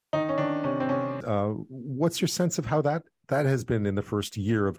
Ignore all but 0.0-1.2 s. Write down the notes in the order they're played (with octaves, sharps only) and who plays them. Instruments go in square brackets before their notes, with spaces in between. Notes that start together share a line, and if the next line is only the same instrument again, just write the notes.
[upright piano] D#3 D#4
C#4
D#3 D4
C3 C#4
C4
C3 C#4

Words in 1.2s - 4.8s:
Uh, what's your sense of how that that has been in the first year of